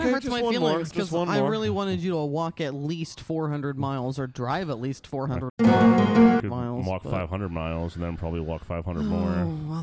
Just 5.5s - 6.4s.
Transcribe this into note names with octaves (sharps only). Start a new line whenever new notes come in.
A#3
G#2 F#3 B3
A#3
G#3
F#3 A#3